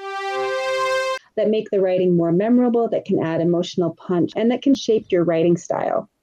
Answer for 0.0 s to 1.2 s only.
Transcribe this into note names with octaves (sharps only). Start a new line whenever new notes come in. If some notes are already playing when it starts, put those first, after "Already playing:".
Already playing: G4
C5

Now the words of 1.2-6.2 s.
that make the writing more memorable, that can add emotional punch, and that can shape your writing style.